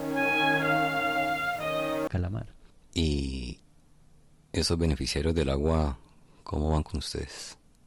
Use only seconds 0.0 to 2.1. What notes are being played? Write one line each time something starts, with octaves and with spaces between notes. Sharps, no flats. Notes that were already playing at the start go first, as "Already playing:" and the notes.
Already playing: D#3 C#4
G#5
F5
D#3 C#4 D#5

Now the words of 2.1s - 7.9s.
Calamar. ¿Y esos beneficiarios del agua, cómo van con ustedes?